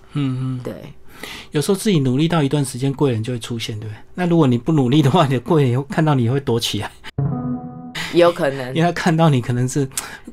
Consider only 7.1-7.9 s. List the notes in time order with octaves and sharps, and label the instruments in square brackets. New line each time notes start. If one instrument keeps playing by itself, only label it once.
[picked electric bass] C#3
E3
B3